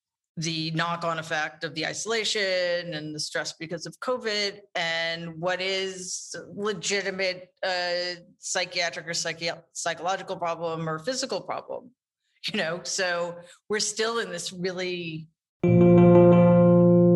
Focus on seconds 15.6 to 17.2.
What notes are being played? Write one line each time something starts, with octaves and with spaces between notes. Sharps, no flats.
A#2 F3 F4
F3 F4
F3 F4
F3 F4
F3 F4